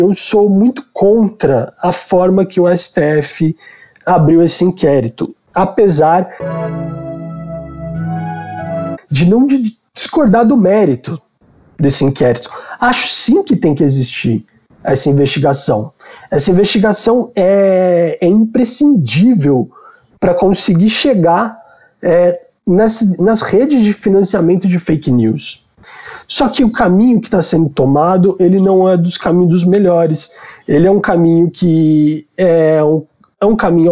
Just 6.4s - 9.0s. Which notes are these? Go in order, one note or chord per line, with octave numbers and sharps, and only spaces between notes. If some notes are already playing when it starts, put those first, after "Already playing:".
Already playing: F#2 C#3 E3 A4 B4 C#5
E5
C#2 C#3 E3 E5
C#2 C#3 E3
G#2 E3 F#5
G#5
F#5
F#2 C#3 E3 E5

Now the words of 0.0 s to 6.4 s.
eu sou muito contra a forma que o STF abriu esse inquérito, apesar